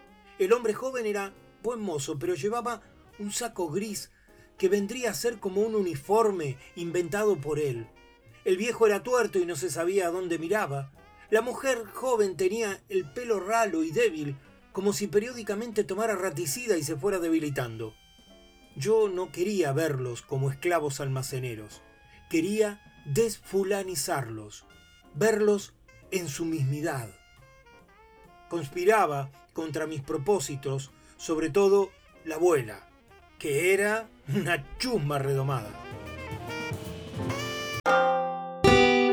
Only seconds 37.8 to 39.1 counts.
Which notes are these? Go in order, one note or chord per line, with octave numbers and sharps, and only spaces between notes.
F3 C4 G4
B3 G4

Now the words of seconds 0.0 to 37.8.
El hombre joven era buen mozo, pero llevaba un saco gris que vendría a ser como un uniforme inventado por él. El viejo era tuerto y no se sabía a dónde miraba. La mujer joven tenía el pelo ralo y débil, como si periódicamente tomara raticida y se fuera debilitando. Yo no quería verlos como esclavos almaceneros, quería desfulanizarlos, verlos en su mismidad. Conspiraba contra mis propósitos, sobre todo la abuela, que era una chusma redomada.